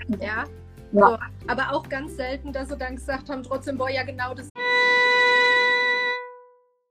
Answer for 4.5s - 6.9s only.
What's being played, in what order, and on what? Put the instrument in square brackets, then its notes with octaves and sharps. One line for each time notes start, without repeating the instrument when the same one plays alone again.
[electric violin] B4 B6